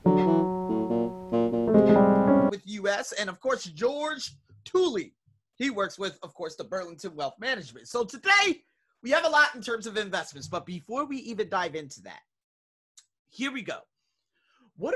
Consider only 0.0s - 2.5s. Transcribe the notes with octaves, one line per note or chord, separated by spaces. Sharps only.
D3 F#3
E3
A2
A#2
A#2
A#2
A3
C3 G#3
G#3
G3
C#4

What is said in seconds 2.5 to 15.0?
with US, and of course, George Tooley. He works with, of course, the Burlington Wealth Management. So today we have a lot in terms of investments, but before we even dive into that, here we go. What